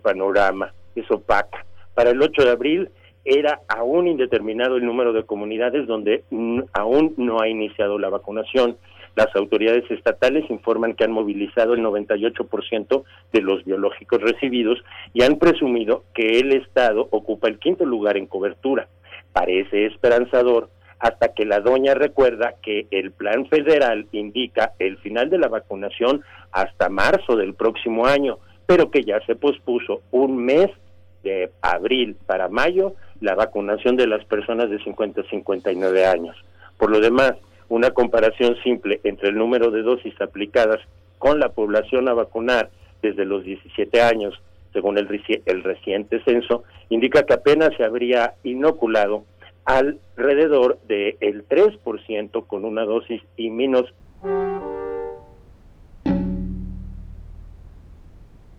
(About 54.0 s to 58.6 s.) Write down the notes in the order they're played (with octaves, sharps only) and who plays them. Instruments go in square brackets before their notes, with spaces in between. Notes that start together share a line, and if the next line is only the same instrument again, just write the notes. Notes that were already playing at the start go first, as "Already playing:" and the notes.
[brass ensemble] F#3 G4
D4 G4 A#4
[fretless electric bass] D#1 F#3 C#4 D4